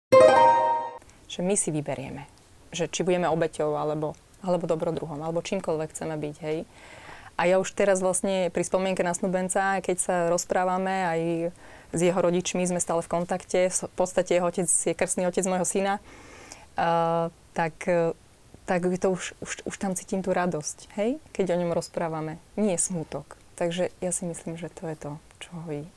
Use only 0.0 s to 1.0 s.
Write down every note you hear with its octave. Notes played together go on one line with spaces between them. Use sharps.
C5
D#5
G5
A#5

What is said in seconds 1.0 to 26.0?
Že my si vyberieme. Že či budeme obeťou, alebo, alebo dobrodruhom, alebo čímkoľvek chceme byť, hej. A ja už teraz vlastne pri spomienke na snúbenca, keď sa rozprávame aj s jeho rodičmi, sme stále v kontakte, v podstate jeho otec je krstný otec môjho syna, uh, tak, tak to už, už, už tam cítim tú radosť, hej? Keď o ňom rozprávame. Nie smutok. Takže ja si myslím, že to je to, čo hojí.